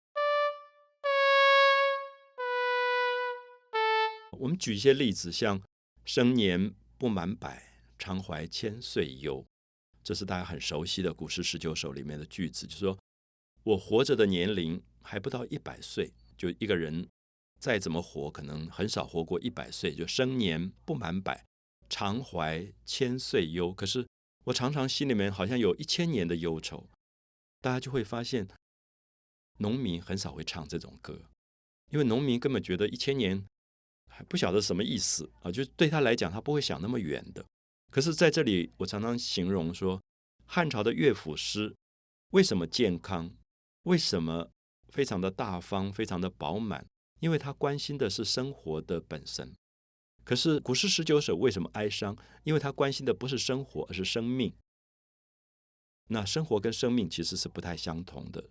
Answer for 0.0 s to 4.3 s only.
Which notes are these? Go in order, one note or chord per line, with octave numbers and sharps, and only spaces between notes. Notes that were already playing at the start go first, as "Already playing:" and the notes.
D5
C#5
B4
A4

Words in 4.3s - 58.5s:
我们举一些例子，像“生年不满百，常怀千岁忧”，这是大家很熟悉的古诗十九首里面的句子，就是说我活着的年龄还不到一百岁，就一个人再怎么活，可能很少活过一百岁。就生年不满百，常怀千岁忧。可是我常常心里面好像有一千年的忧愁，大家就会发现。农民很少会唱这种歌，因为农民根本觉得一千年还不晓得什么意思啊，就对他来讲，他不会想那么远的。可是在这里，我常常形容说，汉朝的乐府诗为什么健康？为什么非常的大方、非常的饱满？因为他关心的是生活的本身。可是古诗十九首为什么哀伤？因为他关心的不是生活，而是生命。那生活跟生命其实是不太相同的。